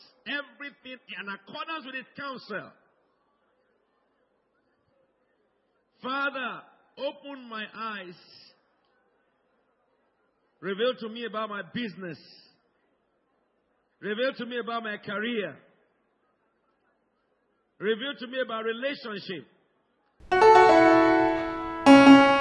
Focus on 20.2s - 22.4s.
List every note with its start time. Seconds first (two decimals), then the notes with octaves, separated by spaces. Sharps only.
20.32 F#4
20.41 A4
20.55 F#4
20.69 E4
21.86 C#4
22.06 C#4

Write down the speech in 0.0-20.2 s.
everything in accordance with His counsel. Father, open my eyes. Reveal to me about my business. Reveal to me about my career. Reveal to me about relationship.